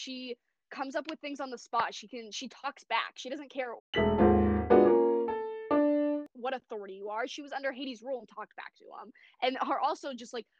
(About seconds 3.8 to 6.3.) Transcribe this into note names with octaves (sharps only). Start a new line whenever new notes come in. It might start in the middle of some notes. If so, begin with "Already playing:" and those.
E1 A3 B6 F#7
D#2 G#2 C4 F4 A4
G#3 B3 D4 F4 F#4
A#3 C#4 F4
A4
D4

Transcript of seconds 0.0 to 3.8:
she comes up with things on the spot. She can she talks back. She doesn't care